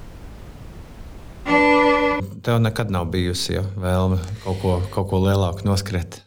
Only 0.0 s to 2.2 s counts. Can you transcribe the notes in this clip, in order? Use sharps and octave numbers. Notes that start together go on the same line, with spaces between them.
D4 B4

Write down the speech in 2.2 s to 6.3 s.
tev nekad nav bijusi ja, vēlme kaut ko, kaut ko lielāku noskriet.